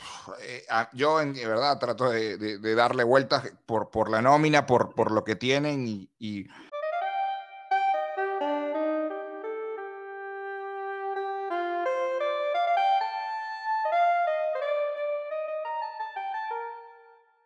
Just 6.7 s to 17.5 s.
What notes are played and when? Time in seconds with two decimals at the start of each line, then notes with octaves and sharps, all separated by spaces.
6.73 D5
6.82 D#5
6.92 F5
7.01 G5
7.71 G5
7.94 D#5
8.17 G4
8.41 D4
8.74 D#4
9.10 G4
9.44 A4
9.78 G4
11.16 G4
11.50 F4
11.86 C5
12.20 D5
12.54 F5
12.67 F5
12.77 G5
13.01 A5
13.85 D#5
13.92 F5
14.27 D#5
14.55 C5
14.61 D5
14.96 D5
15.31 D#5
15.48 D#5
15.65 A#5
15.82 A5
16.00 A5
16.16 G5
16.34 A5
16.51 A#4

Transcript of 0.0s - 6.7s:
Eh, yo en verdad trato de, darle vueltas por, la nómina, por, lo que tienen y,